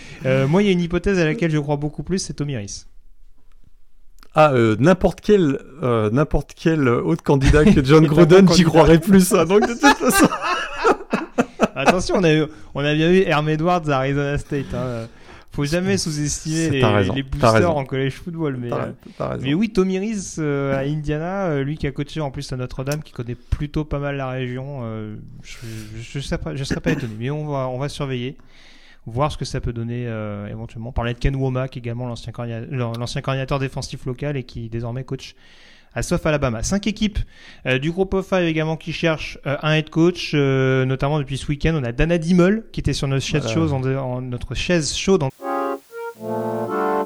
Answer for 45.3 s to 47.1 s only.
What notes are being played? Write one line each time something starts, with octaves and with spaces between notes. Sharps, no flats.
C#4 F4 G4 G#4 C#5
A#4
A#2 F3 A3
G3 A3 D4 F4 F#4 A4